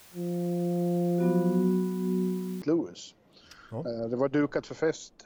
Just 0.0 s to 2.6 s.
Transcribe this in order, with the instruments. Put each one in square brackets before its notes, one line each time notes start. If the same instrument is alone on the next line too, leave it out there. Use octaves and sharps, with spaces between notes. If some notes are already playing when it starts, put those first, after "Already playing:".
[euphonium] F3
[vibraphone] F#3 B3 F#4